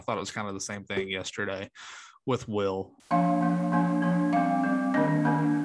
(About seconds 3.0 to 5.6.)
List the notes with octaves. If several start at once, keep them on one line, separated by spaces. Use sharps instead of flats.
F3 A#3 D4 F5
F3 A#3 D4
F3 A#3 D4
F3 A#3 D4
G3 C4 F5
G3 C4
D#3 A#3 D4 D#5
D#3 A#3 D4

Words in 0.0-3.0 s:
thought it was kind of the same thing yesterday with Will.